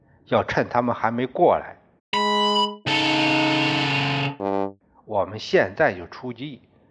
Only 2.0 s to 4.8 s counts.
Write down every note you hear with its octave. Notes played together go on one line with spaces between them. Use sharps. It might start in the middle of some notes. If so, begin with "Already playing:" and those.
G#3 B5
C#3 D#4 A4
G2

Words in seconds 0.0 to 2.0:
要趁他们还没过来，